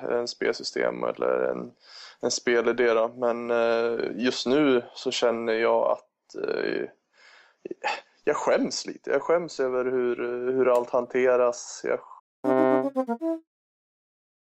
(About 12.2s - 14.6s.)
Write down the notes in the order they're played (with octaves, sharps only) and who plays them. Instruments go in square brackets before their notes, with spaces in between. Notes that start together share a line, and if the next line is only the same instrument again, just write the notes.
[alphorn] C3 [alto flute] D4
[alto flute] D#4
D4
C#4
C4
A#3
E4